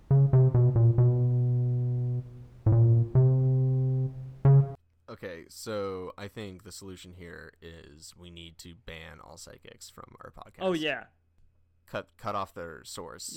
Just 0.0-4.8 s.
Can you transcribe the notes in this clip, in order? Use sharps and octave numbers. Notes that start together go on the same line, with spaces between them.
C#3
C3
B2
A#2
B2
A2
A#2
C3
C#3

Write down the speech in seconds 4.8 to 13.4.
Okay, so I think the solution here is we need to ban all psychics from our podcast. Oh yeah, Cut cut off their source.